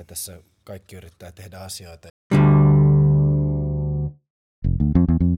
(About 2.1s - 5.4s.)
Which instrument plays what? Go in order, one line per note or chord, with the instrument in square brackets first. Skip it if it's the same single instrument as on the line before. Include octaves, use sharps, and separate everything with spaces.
[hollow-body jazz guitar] D2 D3 G3
[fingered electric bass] F1
D2
F2
E2
F2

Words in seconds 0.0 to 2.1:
tässä kaikki yrittää tehdä asioita,